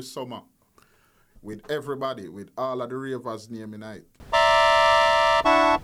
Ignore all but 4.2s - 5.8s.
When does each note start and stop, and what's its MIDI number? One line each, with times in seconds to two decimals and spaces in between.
4.33 5.40 74
4.33 5.40 76
4.33 5.40 82
4.33 5.40 84
4.33 5.40 86
5.45 5.75 62
5.45 5.75 64
5.45 5.75 76
5.45 5.75 78
5.45 5.75 81
5.45 5.75 85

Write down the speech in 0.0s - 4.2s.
summer. With everybody, with all of the ravers name in it.